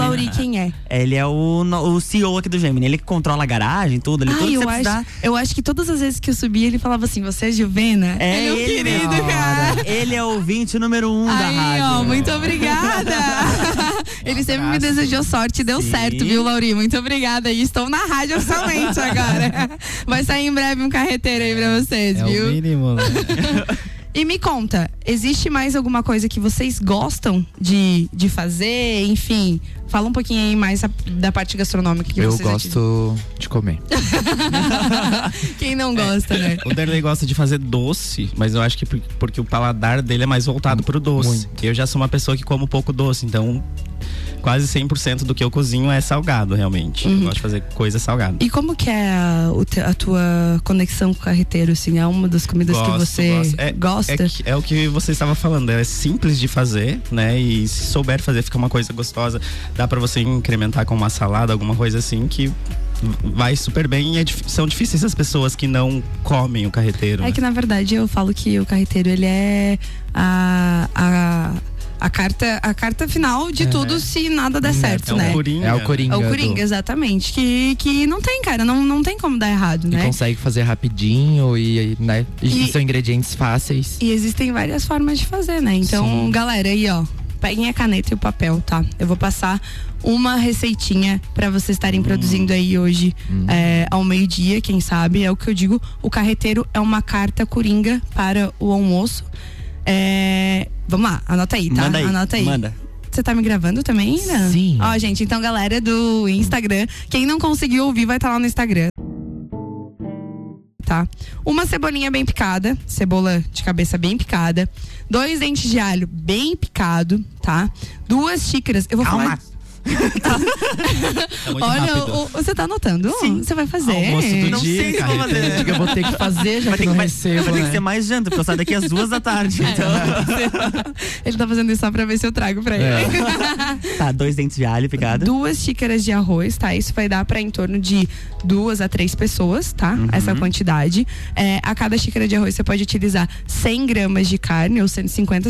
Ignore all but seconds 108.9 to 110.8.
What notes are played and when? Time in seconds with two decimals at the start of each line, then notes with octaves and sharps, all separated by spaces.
108.98 D1 A#1 D#2
109.52 G#2 C3 A3
110.00 A2 D#3 E3 G3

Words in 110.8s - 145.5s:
tá? Uma cebolinha bem picada, cebola de cabeça bem picada, dois dentes de alho bem picado, tá? Duas xícaras, eu vou Calma. falar Tá Olha, o- você tá anotando? Sim. Você vai fazer? Almoço do Não dia, sei se vou fazer. Eu vou ter que fazer, já Vai que que, não vai, recebo, vai ter que né? ser mais janta, porque eu saio daqui às duas da tarde. Então. Ele tá fazendo isso só pra ver se eu trago pra ele. É. tá, dois dentes de alho picado. Duas xícaras de arroz, tá? Isso vai dar pra em torno de duas a três pessoas, tá? Essa quantidade. É, a cada xícara de arroz você pode utilizar 100 gramas de carne ou 150